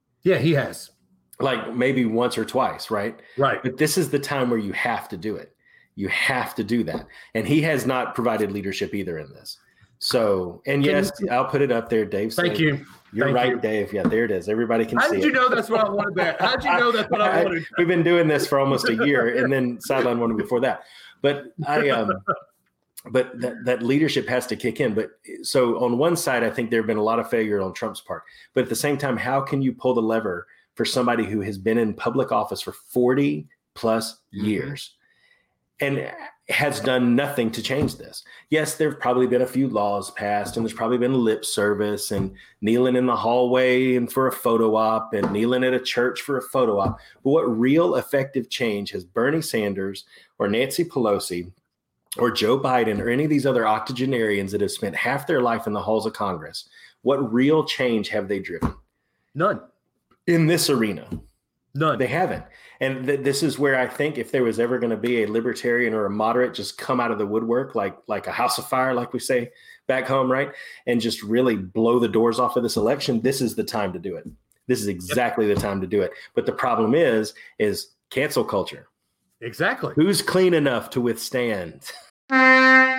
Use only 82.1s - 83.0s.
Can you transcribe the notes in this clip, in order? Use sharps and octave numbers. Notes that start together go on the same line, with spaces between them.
C4